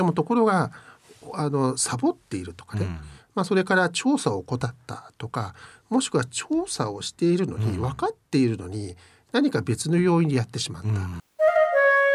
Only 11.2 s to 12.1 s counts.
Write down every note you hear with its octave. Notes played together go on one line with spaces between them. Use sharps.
D#5
F5
D#5
C#5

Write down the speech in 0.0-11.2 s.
でもところがあのサボっているとかね、うん。まあ、それから調査を怠ったとかもしくは調査をしているのに、分かっているのに何か別の要因でやってしまった、